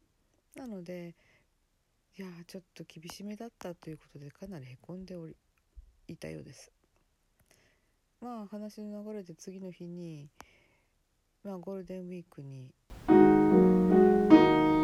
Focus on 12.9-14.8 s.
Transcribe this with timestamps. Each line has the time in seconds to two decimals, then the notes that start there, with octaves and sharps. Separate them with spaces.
13.08 D#3 G#3 D#4 F#4
13.50 F#3 A#3 F#4
13.90 G#3 F#4
14.30 D#3 A#3 D#4 F#4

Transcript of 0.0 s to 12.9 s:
なのでいやちょっと厳しめだったということでかなりへこんでおりいたようです。まあ話の流れで次の日にまあゴールデンウィークに